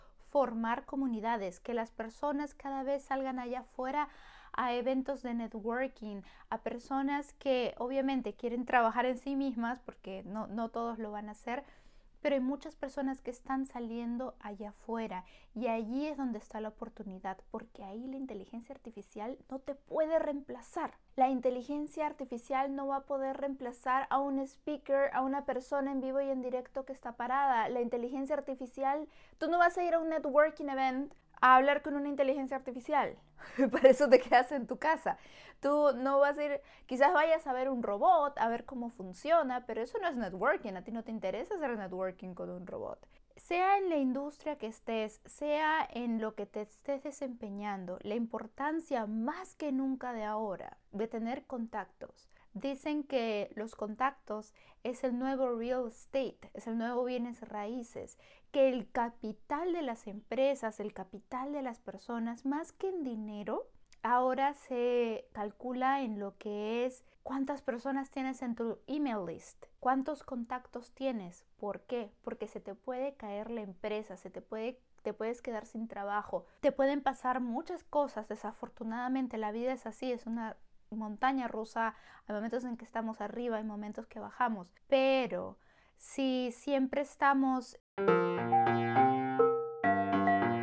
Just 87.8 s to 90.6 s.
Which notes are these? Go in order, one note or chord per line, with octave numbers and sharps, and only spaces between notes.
G3
F3 A#4
A#2
G5
A#2
C3 G5
A#4
G2 F5
G2
F5
A#2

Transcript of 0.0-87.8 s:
formar comunidades, que las personas cada vez salgan allá afuera a eventos de networking, a personas que obviamente quieren trabajar en sí mismas, porque no, no todos lo van a hacer, pero hay muchas personas que están saliendo allá afuera y allí es donde está la oportunidad, porque ahí la inteligencia artificial no te puede reemplazar. La inteligencia artificial no va a poder reemplazar a un speaker, a una persona en vivo y en directo que está parada. La inteligencia artificial, tú no vas a ir a un networking event a hablar con una inteligencia artificial. Para eso te quedas en tu casa. Tú no vas a ir, quizás vayas a ver un robot, a ver cómo funciona, pero eso no es networking. A ti no te interesa hacer networking con un robot. Sea en la industria que estés, sea en lo que te estés desempeñando, la importancia más que nunca de ahora de tener contactos, Dicen que los contactos es el nuevo real estate, es el nuevo bienes raíces, que el capital de las empresas, el capital de las personas, más que en dinero, ahora se calcula en lo que es cuántas personas tienes en tu email list, cuántos contactos tienes, ¿por qué? Porque se te puede caer la empresa, se te puede te puedes quedar sin trabajo, te pueden pasar muchas cosas, desafortunadamente la vida es así, es una montaña rusa, hay momentos en que estamos arriba, hay momentos que bajamos, pero si siempre estamos